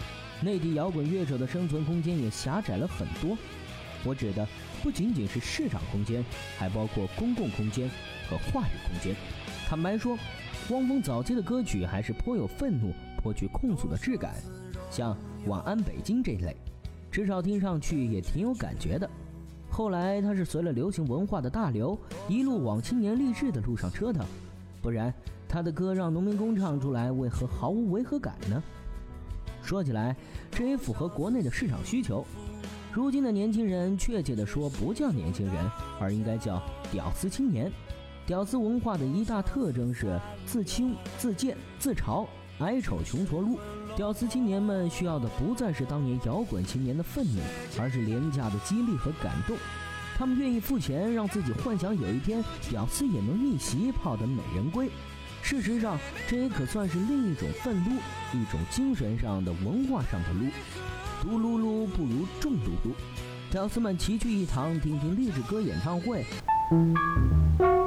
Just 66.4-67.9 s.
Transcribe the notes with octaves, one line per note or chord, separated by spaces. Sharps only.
A5
E3
C#6 D6 G#6
C2 G#2 C3
D#2
F#4 F5 C#6